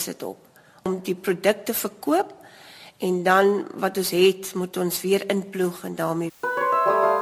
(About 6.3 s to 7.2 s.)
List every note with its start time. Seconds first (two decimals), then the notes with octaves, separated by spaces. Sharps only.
6.43 B4
6.57 C5 C#5
6.72 E5
6.86 G3 A3 D#6
7.02 A3 F5